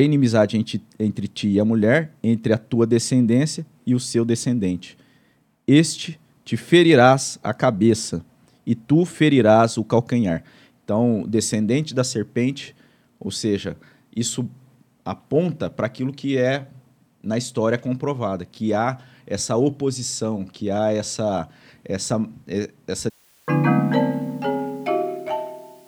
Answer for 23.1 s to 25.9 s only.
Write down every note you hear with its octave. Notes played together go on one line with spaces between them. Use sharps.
D3 F3 B3 D4 E4 G#5
F#3 G#3 A3 B3 C4 E4
B3 C4 A#4 C5 D5 A5
C4 G#4 C#5 G#5
E4 F#4 G4 D#5 F5
D#5 E5 G5 A5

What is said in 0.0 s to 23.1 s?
inimizade entre, entre ti e a mulher, entre a tua descendência e o seu descendente. Este te ferirás a cabeça, e tu ferirás o calcanhar. Então, descendente da serpente, ou seja, isso aponta para aquilo que é na história comprovada, que há essa oposição, que há essa, essa, essa